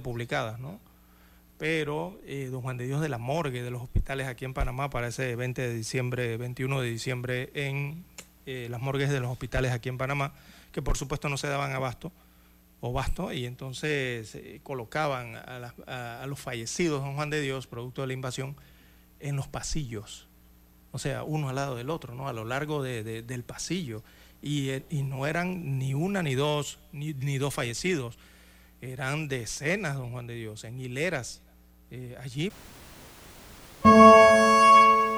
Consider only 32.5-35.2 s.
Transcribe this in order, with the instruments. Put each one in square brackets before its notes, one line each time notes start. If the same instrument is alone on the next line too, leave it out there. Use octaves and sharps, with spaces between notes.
[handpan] A3 [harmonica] C#5 C#6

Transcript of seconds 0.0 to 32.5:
publicadas, ¿no? Pero eh, don Juan de Dios de la morgue de los hospitales aquí en Panamá para ese 20 de diciembre, 21 de diciembre en eh, las morgues de los hospitales aquí en Panamá, que por supuesto no se daban abasto o basto y entonces eh, colocaban a, a- a los fallecidos don Juan de Dios, producto de la invasión, en los pasillos, o sea, uno al lado del otro, ¿no? A lo largo de- de- del pasillo. Y, eh, y no eran ni una ni dos, ni, ni dos fallecidos, eran decenas, don Juan de Dios, en hileras, eh, allí